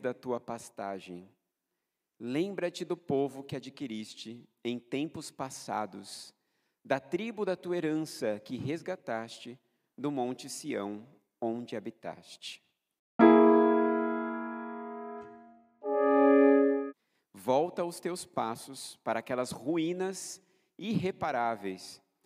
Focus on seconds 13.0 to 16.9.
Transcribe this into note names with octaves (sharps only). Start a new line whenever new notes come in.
A#3 E4 G#4
C#4 G#4 D5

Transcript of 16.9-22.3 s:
Volta os teus passos para aquelas ruínas irreparáveis,